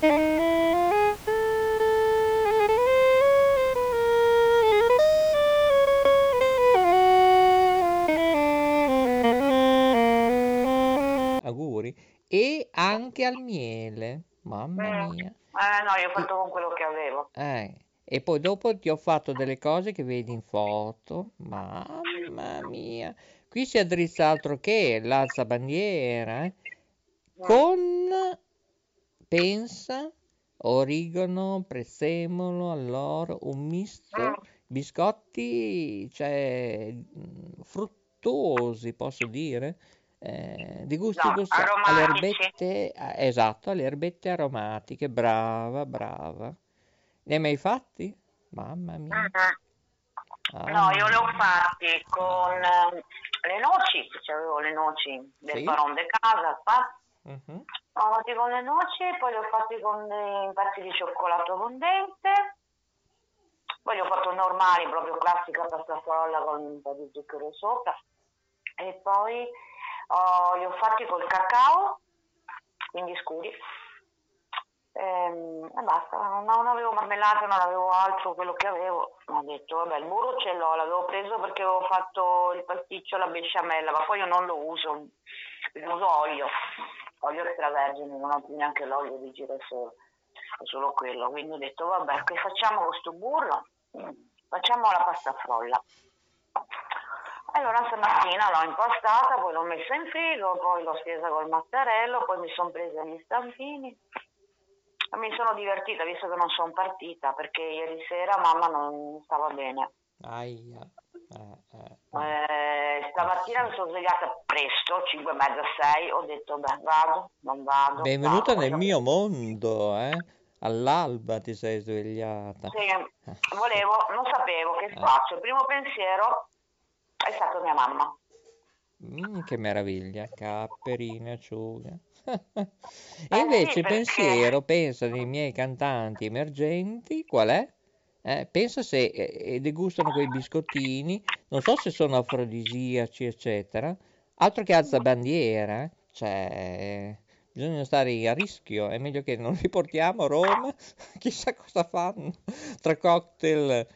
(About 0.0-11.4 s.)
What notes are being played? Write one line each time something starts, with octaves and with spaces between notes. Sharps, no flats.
D#4
D4
D#4
E4
F4
G#4
A4
A4
G#4
A4
G#4
A4
B4
C5
C#5
C5
B4
A#4
A4
G#4
A#4
B4
D#5
D5
C#5
C#5
C#5
B4
C5
B4
F#4
F4
F#4
F4
D#4
E4
D4
C4
B3
A#3
B3
C#4
C4
A#3
B3
C4
D4
C#4
C4